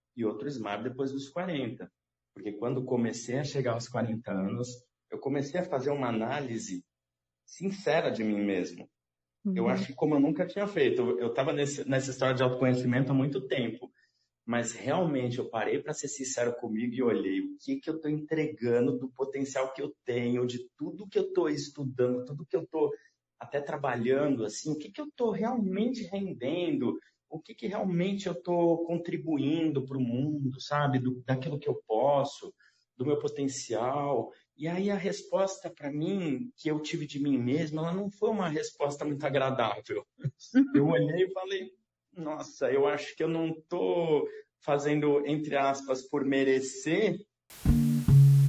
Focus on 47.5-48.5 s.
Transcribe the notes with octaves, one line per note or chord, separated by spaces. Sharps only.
D3 A#3
C#3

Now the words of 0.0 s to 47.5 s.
e outro SMAR depois dos 40. Porque quando comecei a chegar aos 40 anos, eu comecei a fazer uma análise sincera de mim mesmo. Uhum. Eu acho que como eu nunca tinha feito. Eu estava nessa história de autoconhecimento há muito tempo. Mas realmente eu parei para ser sincero comigo e olhei o que, que eu estou entregando do potencial que eu tenho, de tudo que eu estou estudando, tudo que eu estou até trabalhando, assim, o que, que eu estou realmente rendendo, o que, que realmente eu estou contribuindo para o mundo, sabe? Do, daquilo que eu posso, do meu potencial. E aí a resposta para mim, que eu tive de mim mesmo, ela não foi uma resposta muito agradável. Eu olhei e falei, nossa, eu acho que eu não estou fazendo, entre aspas, por merecer